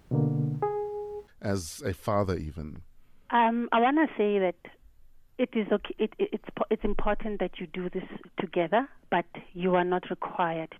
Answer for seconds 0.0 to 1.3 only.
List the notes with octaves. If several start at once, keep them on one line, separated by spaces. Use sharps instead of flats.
B2 D3 A#3
G#4